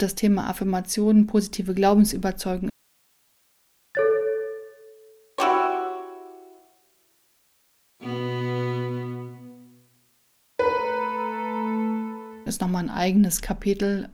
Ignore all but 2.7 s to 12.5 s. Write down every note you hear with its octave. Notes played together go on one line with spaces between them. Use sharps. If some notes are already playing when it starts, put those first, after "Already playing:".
A4 C#5 A6
E4 F#4 G4 C#5
B2 B3
A3 A4 B4 A#5